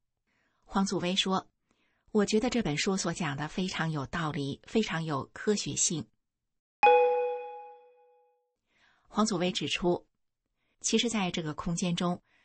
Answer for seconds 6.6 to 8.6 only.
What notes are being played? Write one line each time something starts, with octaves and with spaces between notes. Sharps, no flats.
B4 G#5